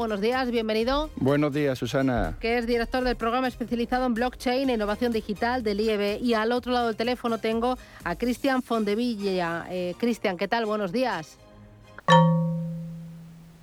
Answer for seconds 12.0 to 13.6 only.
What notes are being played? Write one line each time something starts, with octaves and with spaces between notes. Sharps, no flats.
E3 C5 A#5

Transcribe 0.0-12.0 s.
Buenos días, bienvenido. Buenos días, Susana. Que es director del programa especializado en blockchain e innovación digital del IEB. Y al otro lado del teléfono tengo a Cristian Fondevilla. Eh, Cristian, ¿qué tal? Buenos días.